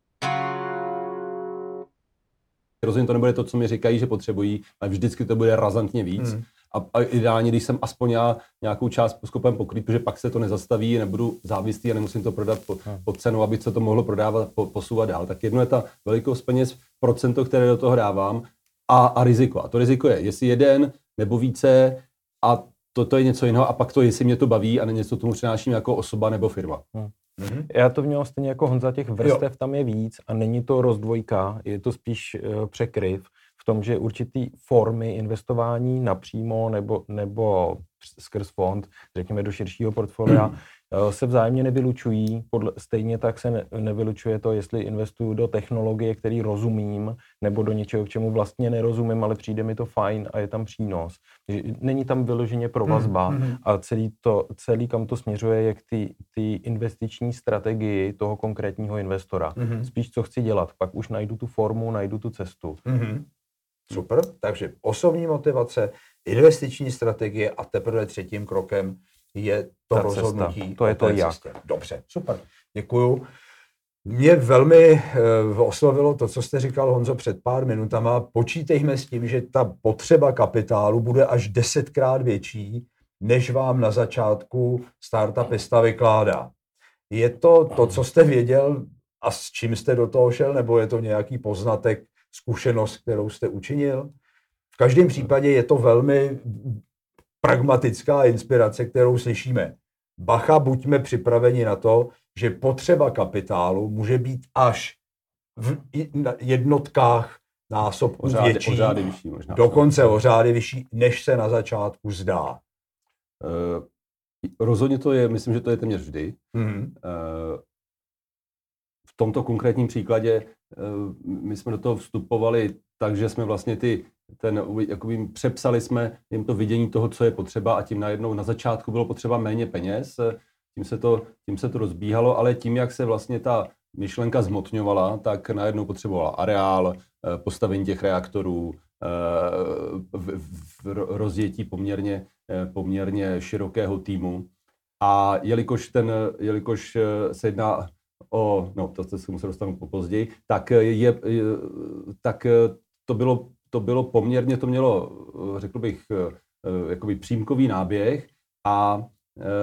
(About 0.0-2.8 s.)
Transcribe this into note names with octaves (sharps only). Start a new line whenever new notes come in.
C#3 F#3 F4 F#4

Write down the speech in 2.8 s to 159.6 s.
Rozhodně to nebude to, co mi říkají, že potřebují, ale vždycky to bude razantně víc. Hmm. A, a ideálně, když jsem aspoň já nějakou část schopen pokrýt, protože pak se to nezastaví, nebudu závislý a nemusím to prodat po, hmm. po cenu, aby se to mohlo prodávat, po, posouvat dál. Tak jedno je ta velikost peněz, procento, které do toho dávám a, a riziko. A to riziko je, jestli jeden nebo více a to, to je něco jiného a pak to, jestli mě to baví a něco tomu přináším jako osoba nebo firma. Hmm. Mm-hmm. Já to vnímám stejně jako Honza, těch vrstev jo. tam je víc a není to rozdvojka, je to spíš uh, překryv v tom, že určitý formy investování napřímo nebo, nebo skrz fond, řekněme do širšího portfolia, mm. Se vzájemně nevylučují. Podle, stejně tak se ne, nevylučuje to, jestli investuju do technologie, který rozumím, nebo do něčeho, k čemu vlastně nerozumím, ale přijde mi to fajn a je tam přínos. Není tam vyloženě provazba mm. a celý, to, celý kam to směřuje, je k ty, ty investiční strategii toho konkrétního investora. Mm. Spíš, co chci dělat. Pak už najdu tu formu, najdu tu cestu. Mm. Super, takže osobní motivace, investiční strategie a teprve třetím krokem je to Ta rozhodnutí. Cesta. To je to jak. Cestě. Dobře, super, děkuju. Mě velmi uh, oslovilo to, co jste říkal, Honzo, před pár minutama. Počítejme s tím, že ta potřeba kapitálu bude až desetkrát větší, než vám na začátku startupista vykládá. Je to to, co jste věděl a s čím jste do toho šel, nebo je to nějaký poznatek zkušenost, kterou jste učinil. V každém případě je to velmi pragmatická inspirace, kterou slyšíme. Bacha, buďme připraveni na to, že potřeba kapitálu může být až v jednotkách násobků o větší, o vyšší možná. dokonce o řády vyšší, než se na začátku zdá. Uh, rozhodně to je, myslím, že to je téměř vždy. Mm-hmm. Uh, v tomto konkrétním příkladě eh, my jsme do toho vstupovali tak, že jsme vlastně ty, ten, jakoby přepsali jsme jim to vidění toho, co je potřeba a tím najednou na začátku bylo potřeba méně peněz, tím se to, tím se to rozbíhalo, ale tím, jak se vlastně ta myšlenka zmotňovala, tak najednou potřebovala areál, eh, postavení těch reaktorů, eh, v, rozjetí poměrně, poměrně širokého týmu. A jelikož, ten, jelikož se jedná o, no to se musel dostanu po později, tak, je, tak to, bylo, to bylo poměrně, to mělo, řekl bych, jakoby přímkový náběh a